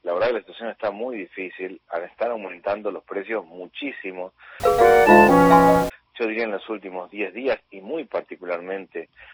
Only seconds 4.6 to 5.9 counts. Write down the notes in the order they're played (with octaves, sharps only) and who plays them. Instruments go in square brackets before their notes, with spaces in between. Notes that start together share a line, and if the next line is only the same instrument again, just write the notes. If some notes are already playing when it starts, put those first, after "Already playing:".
[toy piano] G#4 B4 F5
[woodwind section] A#3 D5 F#5 [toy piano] F#4 G#4 F5
[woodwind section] D2 G#3 A5 [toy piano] D#4 F4 F5
[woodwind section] B2 F3 C#4 [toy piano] G5
[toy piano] E5 G#5 C6
D#5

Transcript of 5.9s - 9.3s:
yo diría en los últimos 10 días y muy particularmente